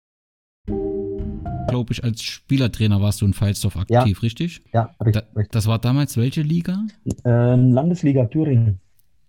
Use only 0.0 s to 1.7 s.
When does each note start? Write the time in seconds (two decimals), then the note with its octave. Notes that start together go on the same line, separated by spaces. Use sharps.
0.68 G#2 G#3 D#4 G4
1.18 G1 D2
1.46 C2 F#2 F5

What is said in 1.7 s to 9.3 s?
glaube ich, als Spielertrainer warst du in Falsdorf aktiv, ja. richtig? Ja, richtig, da, Das war damals welche Liga? Ähm, Landesliga Thüringen.